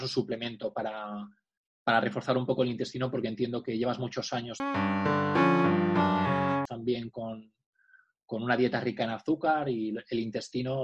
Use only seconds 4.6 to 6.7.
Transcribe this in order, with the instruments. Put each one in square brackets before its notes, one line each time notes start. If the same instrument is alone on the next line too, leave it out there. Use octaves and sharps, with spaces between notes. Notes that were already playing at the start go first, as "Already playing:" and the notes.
Already playing: [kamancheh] C#4
[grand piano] G2
D3
[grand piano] F3 [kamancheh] C#4
[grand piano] G2
[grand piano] F#2 [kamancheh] D4
[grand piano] C#3 [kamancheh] C#4